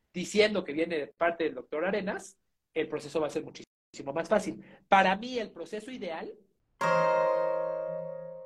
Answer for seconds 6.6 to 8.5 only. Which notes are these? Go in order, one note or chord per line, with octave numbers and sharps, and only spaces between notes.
E3 A#4 C5 C#5 D#5 C6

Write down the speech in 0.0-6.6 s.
diciendo que viene de parte del doctor Arenas, el proceso va a ser muchísimo más fácil. Para mí, el proceso ideal,